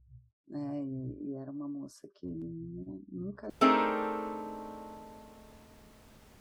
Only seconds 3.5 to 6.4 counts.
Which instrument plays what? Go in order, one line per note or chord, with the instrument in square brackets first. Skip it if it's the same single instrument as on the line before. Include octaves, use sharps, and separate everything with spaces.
[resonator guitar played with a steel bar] A3 C4 D4 D#4 G#4 A#4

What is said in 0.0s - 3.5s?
Né? E, e era uma moça que nunca